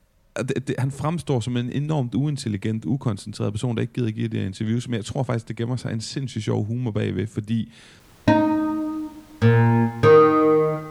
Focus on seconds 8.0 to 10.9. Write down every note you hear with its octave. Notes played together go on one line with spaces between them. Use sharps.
D#4
A#2
D#3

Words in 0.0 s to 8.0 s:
det, det, han fremstår som en enormt uintelligent, ukoncentreret person, der ikke gider give det interviews, men jeg tror faktisk, det gemmer sig en sindssygt sjov humor bagved, fordi